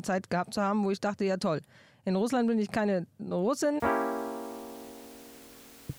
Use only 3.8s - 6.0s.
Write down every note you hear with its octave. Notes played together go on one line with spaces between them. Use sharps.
A#3 C#4 E4 G4